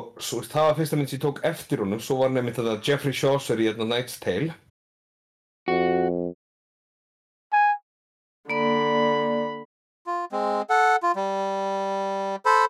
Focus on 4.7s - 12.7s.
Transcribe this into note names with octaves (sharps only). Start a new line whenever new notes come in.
F2 F#4
G#5
D3 A#3 D5 B5
F4
G#3 C4
A4 F#5
F4
G3
A4 C5 B5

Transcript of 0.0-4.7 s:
svo, það var fyrsta mynd sem ég tók eftir honum svo var nefnir þetta Jeffrey Chaucer í hérna, Knight's Tale